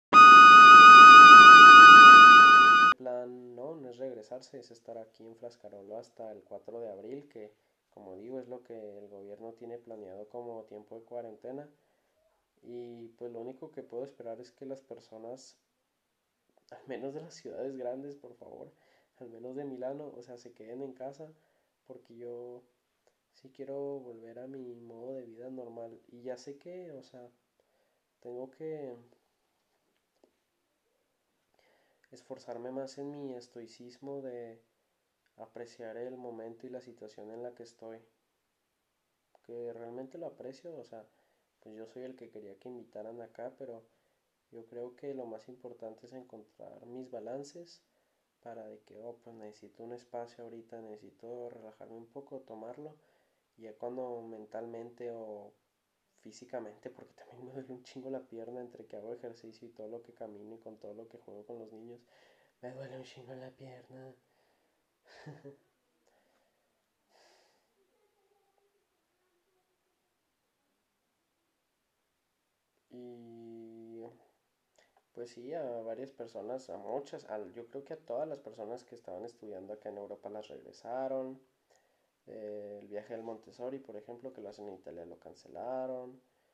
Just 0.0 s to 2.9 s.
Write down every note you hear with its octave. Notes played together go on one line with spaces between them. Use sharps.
D#6 F#6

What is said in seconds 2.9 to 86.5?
plan no, no es regresarse, es estar aquí en Flascarolo hasta el 4 de abril, que como digo es lo que el gobierno tiene planeado como tiempo de cuarentena. Y pues lo único que puedo esperar es que las personas, al menos de las ciudades grandes, por favor, al menos de Milano, o sea, se queden en casa, porque yo sí quiero volver a mi modo de vida normal. Y ya sé que, o sea, tengo que esforzarme más en mi estoicismo de apreciar el momento y la situación en la que estoy. Que realmente lo aprecio, o sea, pues yo soy el que quería que invitaran acá, pero yo creo que lo más importante es encontrar mis balances para de que, oh, pues necesito un espacio ahorita, necesito relajarme un poco, tomarlo, y ya cuando mentalmente o físicamente, porque también me duele un chingo la pierna entre que hago ejercicio y todo lo que camino y con todo lo que juego con los niños. Me duele un chingo la pierna. y pues sí, a varias personas, a muchas, yo creo que a todas las personas que estaban estudiando acá en Europa las regresaron el viaje del Montessori, por ejemplo, que lo hacen en Italia, lo cancelaron.